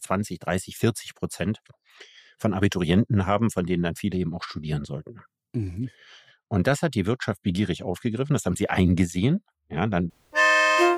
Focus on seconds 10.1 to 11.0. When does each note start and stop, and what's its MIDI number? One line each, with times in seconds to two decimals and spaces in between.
10.35 10.89 63
10.35 10.89 72
10.35 10.81 93
10.78 10.93 65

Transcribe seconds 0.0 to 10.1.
20, 30, 40 Prozent von Abiturienten haben, von denen dann viele eben auch studieren sollten. Mhm. Und das hat die Wirtschaft begierig aufgegriffen, das haben sie eingesehen ja, dann